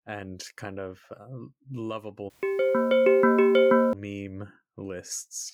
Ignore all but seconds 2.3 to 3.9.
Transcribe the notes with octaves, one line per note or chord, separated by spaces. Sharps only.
G4
C5
A#3
C5
G4
A#3
G4
C5
A#3